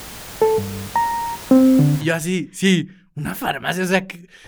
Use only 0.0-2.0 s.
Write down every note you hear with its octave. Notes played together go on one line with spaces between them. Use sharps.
A4
G2
A#5
C4
D3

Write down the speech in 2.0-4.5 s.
Y yo así, sí, una farmacia, o sea, que